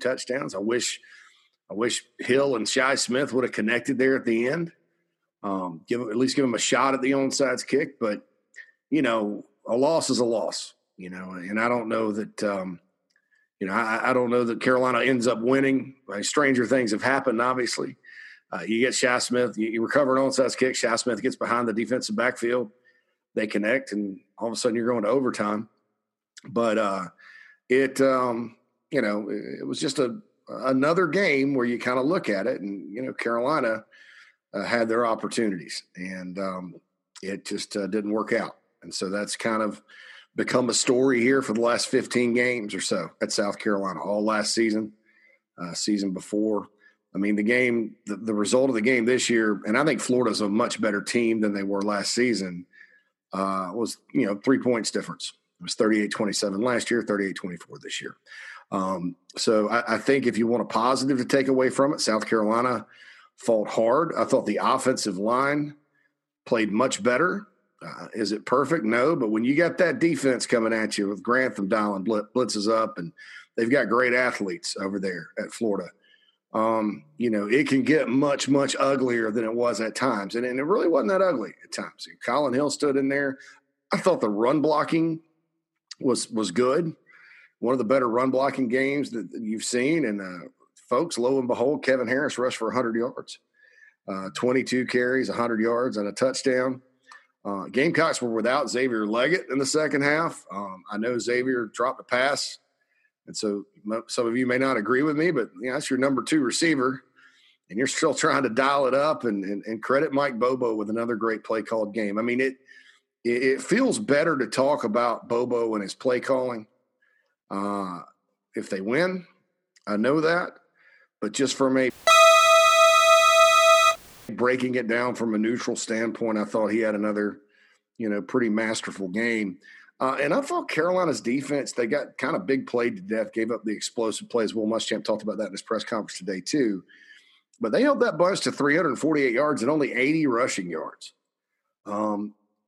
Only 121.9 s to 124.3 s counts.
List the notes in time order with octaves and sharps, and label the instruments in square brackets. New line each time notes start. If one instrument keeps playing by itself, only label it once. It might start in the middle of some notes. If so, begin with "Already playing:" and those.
[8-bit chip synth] E5 D#6